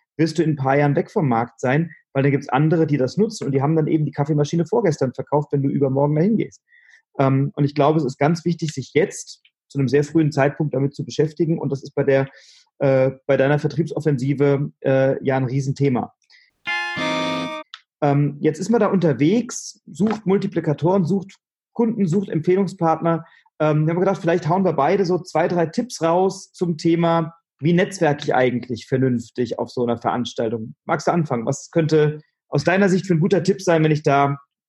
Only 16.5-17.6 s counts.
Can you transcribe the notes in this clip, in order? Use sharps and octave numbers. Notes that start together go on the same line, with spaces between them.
F4 G#5
E3 C4 D#4 D6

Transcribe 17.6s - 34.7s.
Ähm, jetzt ist man da unterwegs, sucht Multiplikatoren, sucht Kunden, sucht Empfehlungspartner. Ähm, wir haben gedacht, vielleicht hauen wir beide so zwei, drei Tipps raus zum Thema, wie netzwerke ich eigentlich vernünftig auf so einer Veranstaltung. Magst du anfangen? Was könnte aus deiner Sicht für ein guter Tipp sein, wenn ich da